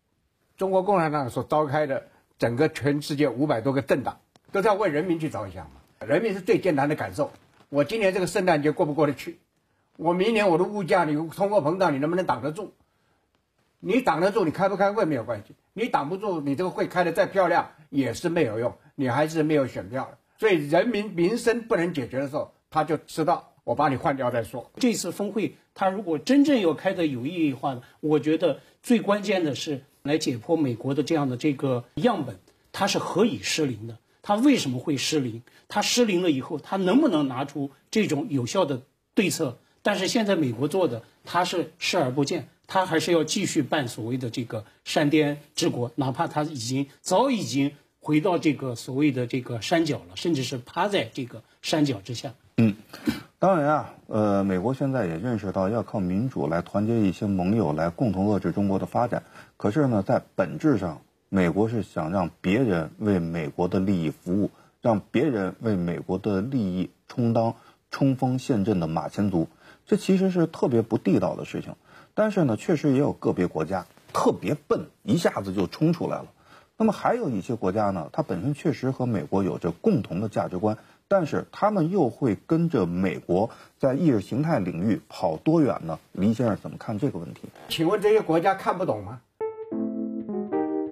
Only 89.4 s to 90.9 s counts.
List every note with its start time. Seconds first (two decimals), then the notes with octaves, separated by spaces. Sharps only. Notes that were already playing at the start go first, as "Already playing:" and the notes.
89.41 A4
89.72 A3 C4 E4
90.29 G#3 F#4
90.52 D#4 G4 A#4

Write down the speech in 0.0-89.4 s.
中国共产党所召开的整个全世界五百多个政党，都是要为人民去着想嘛。人民是最艰难的感受。我今年这个圣诞节过不过得去？我明年我的物价，你通货膨胀，你能不能挡得住？你挡得住，你开不开会没有关系；你挡不住，你这个会开的再漂亮也是没有用，你还是没有选票的。所以人民民生不能解决的时候，他就知道我把你换掉再说。这次峰会，他如果真正要开的有意义的话，我觉得最关键的是来解剖美国的这样的这个样本，它是何以失灵的。他为什么会失灵？他失灵了以后，他能不能拿出这种有效的对策？但是现在美国做的，他是视而不见，他还是要继续办所谓的这个山巅治国，哪怕他已经早已经回到这个所谓的这个山脚了，甚至是趴在这个山脚之下。嗯，当然啊，呃，美国现在也认识到要靠民主来团结一些盟友，来共同遏制中国的发展。可是呢，在本质上，美国是想让别人为美国的利益服务，让别人为美国的利益充当冲锋陷阵的马前卒，这其实是特别不地道的事情。但是呢，确实也有个别国家特别笨，一下子就冲出来了。那么还有一些国家呢，它本身确实和美国有着共同的价值观，但是他们又会跟着美国在意识形态领域跑多远呢？黎先生怎么看这个问题？请问这些国家看不懂吗？